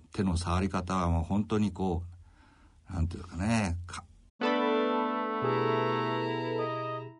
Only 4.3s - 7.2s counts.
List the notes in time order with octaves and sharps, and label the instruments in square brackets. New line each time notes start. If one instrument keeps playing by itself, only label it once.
[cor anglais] A3 [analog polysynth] B3 A4 B5 [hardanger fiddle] D4
[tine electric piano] B2 G4 G#4 [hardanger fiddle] E4 A#5
[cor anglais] D#5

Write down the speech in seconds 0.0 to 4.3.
手の触り方はもう本当にこうなんていうかね